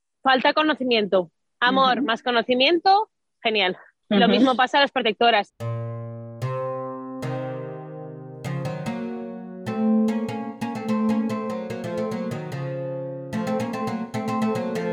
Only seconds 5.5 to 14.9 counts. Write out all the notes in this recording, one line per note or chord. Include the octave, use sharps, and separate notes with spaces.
A#2
C3
C3 D#3
C#3 F3
D#3 F#3
F#3 A#3
A3 C4
A#3 C#4
A#3 C#4
A#3 C#4
A3 C4
A3 C4
A#3 C#4
A3 C4
F#3 A#3
F#3 A#3
F3 A3
A3 C4
F#3 A#3
D#3 F#3
C#3 F3
F3 A3
A3 C4
A#3 C#4
A3 C4
F#3 A#3
A3 C4
A3 C4
A3 C4
F#3 A#3
F3 A3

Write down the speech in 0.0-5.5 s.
Falta conocimiento. Amor más conocimiento, genial. Lo mismo pasa a las protectoras.